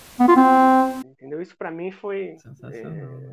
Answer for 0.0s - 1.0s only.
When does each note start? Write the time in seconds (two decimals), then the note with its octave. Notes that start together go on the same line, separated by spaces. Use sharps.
0.20 B3
0.28 F4
0.36 C4